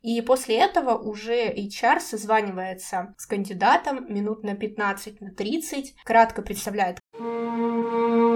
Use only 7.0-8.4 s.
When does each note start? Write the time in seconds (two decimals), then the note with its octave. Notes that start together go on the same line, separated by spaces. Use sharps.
7.17 A#3
7.85 A#3